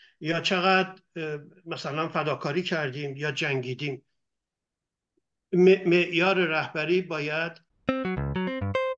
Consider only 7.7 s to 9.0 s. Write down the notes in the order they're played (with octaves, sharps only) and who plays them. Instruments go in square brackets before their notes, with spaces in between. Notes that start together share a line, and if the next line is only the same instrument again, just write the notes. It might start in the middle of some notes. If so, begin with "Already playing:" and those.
[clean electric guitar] C4
F#3
C#2
F#3
C4
G2
C5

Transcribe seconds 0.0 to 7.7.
یا چقدر مثلا فداکاری کردیم یا جنگیدیم. معیار رهبری باید